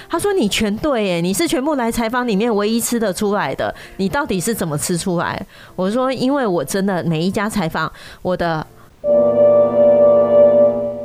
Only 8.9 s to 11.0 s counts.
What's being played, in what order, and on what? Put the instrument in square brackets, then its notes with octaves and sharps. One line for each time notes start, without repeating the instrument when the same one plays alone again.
[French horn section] E2 A#2 B3 D5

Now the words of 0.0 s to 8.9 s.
他说你全对耶，你是全部来采访里面唯一吃得出来的。你到底是怎么吃出来？我说，因为我真的每一家采访，我的